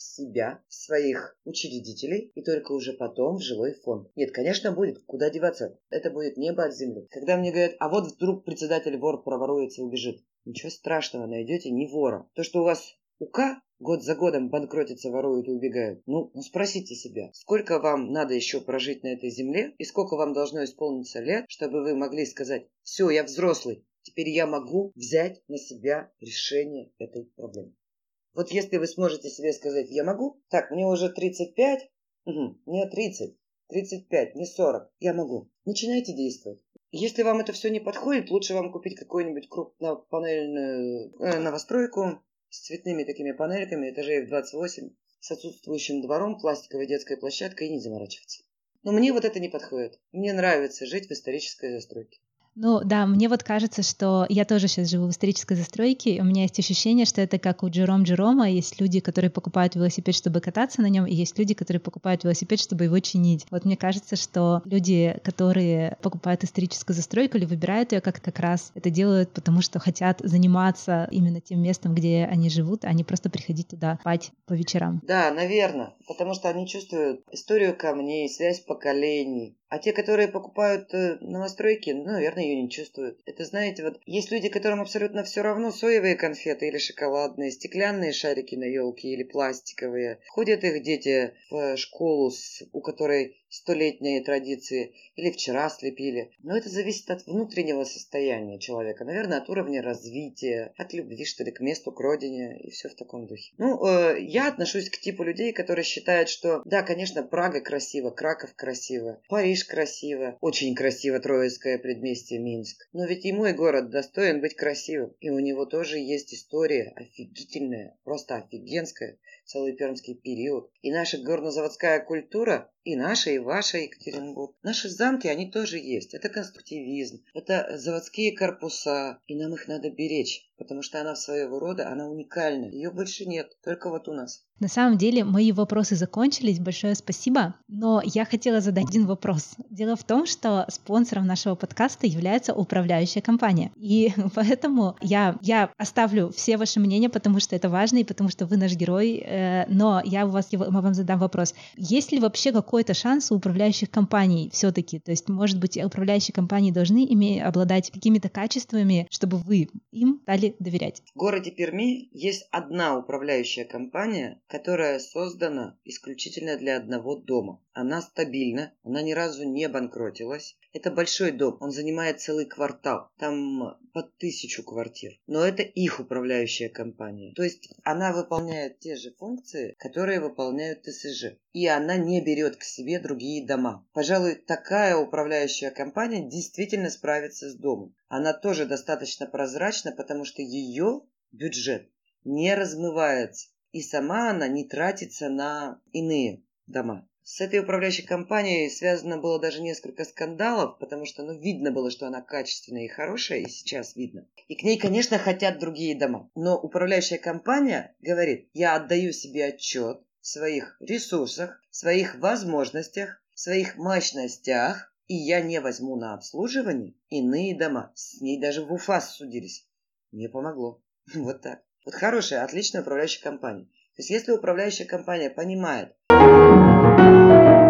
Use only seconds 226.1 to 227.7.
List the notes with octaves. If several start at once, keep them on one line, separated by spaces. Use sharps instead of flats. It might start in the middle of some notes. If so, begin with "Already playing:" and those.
Already playing: E2 A#4
D#3 G#4
E2
F#3
A#2
A#2
F#3 F#4
A#2
A#2 E4
A#2 D#4